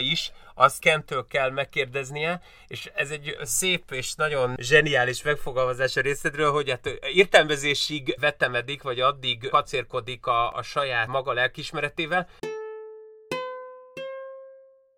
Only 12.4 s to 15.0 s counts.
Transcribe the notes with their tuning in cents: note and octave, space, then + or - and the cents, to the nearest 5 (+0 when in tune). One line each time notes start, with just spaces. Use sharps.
A4 -15
C5 -45
C5 +35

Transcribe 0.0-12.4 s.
is, azt Kentől kell megkérdeznie, és ez egy szép és nagyon zseniális megfogalmazás a részedről, hogy hát értelmezésig vetemedik, vagy addig kacérkodik a, a saját maga lelkismeretével,